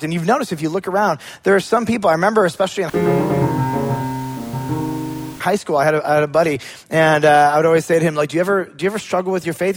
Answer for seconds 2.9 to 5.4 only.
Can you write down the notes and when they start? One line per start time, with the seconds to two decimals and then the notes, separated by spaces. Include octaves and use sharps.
2.94 F3 G#3
3.06 C#3 F3
3.18 D#3 G3
3.30 C#3 F3
3.41 C3 D#3
3.58 C3
3.73 A#2 C#3
3.90 C3
4.37 A#2
4.53 C3
4.69 C3 D#3